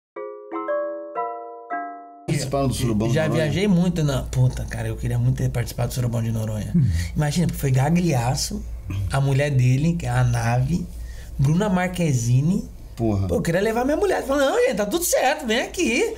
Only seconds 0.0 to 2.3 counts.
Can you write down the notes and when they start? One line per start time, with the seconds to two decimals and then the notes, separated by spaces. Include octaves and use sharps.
0.16 F4 G#4 C5
0.52 E4 G#4 F#5 A#5 C6 E6
0.68 D5 C#6
1.15 A#4 B4 F5 B5
1.70 D4 F#4 G4 F5 E6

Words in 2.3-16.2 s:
participaram do Surubão de Já Noronha? viajei muito na. Puta, cara, eu queria muito ter participado do Surubão de Noronha. Imagina, foi Gagliasso, a mulher dele, que é a nave, Bruna Marquezine. Porra. Pô, eu queria levar minha mulher. Falou, não, gente, tá tudo certo, vem aqui.